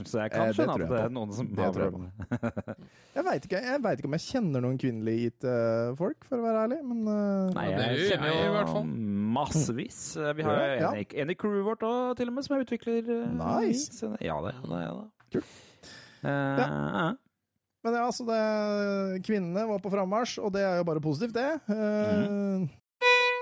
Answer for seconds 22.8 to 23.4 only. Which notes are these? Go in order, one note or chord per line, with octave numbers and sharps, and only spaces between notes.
B4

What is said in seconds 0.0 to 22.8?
Så jeg kan Eh, skjønne at det er noen som har problemer. Jeg veit ikke, vet ikke om jeg kjenner noen kvinnelige IT-folk, for å være ærlig, men eh, Nei, jeg, jeg kjenner jo i hvert fall. Massevis. Vi har Ja. en, i- en i crewet vårt òg, til og med, som er utvikler. eh, Nice. Ja, det. Ja, det, ja, det. Kult. Uh, ja. Men ja, altså det, kvinnene var på frammarsj, og det er jo bare positivt, det. Mm.